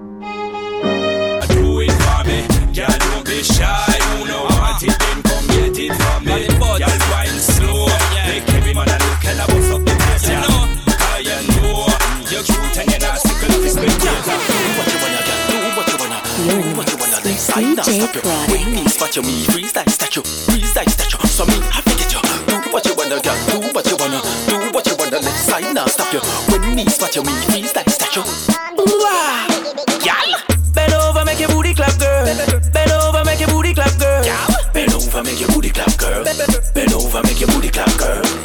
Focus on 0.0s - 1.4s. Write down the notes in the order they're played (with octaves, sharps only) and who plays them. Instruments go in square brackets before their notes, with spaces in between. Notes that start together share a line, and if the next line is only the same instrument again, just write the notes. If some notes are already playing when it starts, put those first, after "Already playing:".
Already playing: [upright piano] G#2 G3
[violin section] G#4
G#4
[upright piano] G2 G3 A#3 C#4 [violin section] D#5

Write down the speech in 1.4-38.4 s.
I not stop you. When me spot you, me freestyle statue, freestyle statue. So me have to get you. Do what you wanna, girl. Do what you wanna. Do what you wanna. Let designer stop you. When me spot you, me freestyle statue. Ooh-ah. Bend over, make your booty clap, girl. Bend over, make your booty clap, girl. Bend over, make your booty clap, girl. Bend over, make your booty clap, girl.